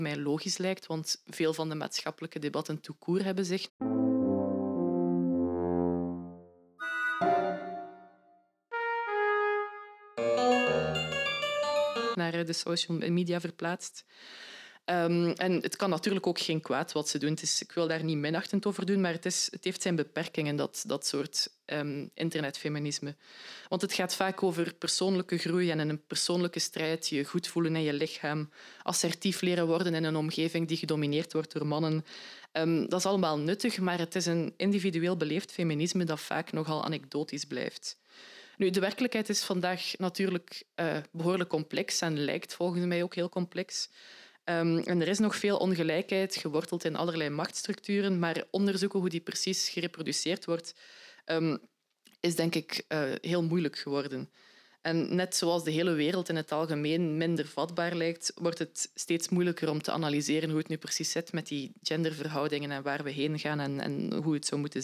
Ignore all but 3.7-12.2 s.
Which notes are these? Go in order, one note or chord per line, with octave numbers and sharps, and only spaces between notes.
A2 C4
G2
F3
F2
E4 D#6 F#6
F#3 C#4 D#4 G4 D5 F5
A#4
G#4
A#2
B3
C#5
D#2
F5
C#5
D6
D5
D4
D#6
A#3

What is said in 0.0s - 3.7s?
mij logisch lijkt, want veel van de maatschappelijke debatten tout hebben zich